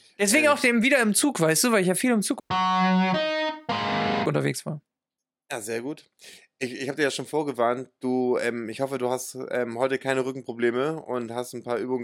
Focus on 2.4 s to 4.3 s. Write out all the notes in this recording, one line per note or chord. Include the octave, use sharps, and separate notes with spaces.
F#3
D#4
G#3 A#3